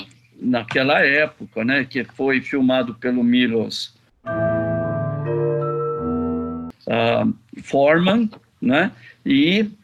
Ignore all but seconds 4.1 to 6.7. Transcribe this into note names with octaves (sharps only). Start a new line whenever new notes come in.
E2 A2 E3 E5 D6 G6
D3
F4 A#4 D5
A#4 E6
E2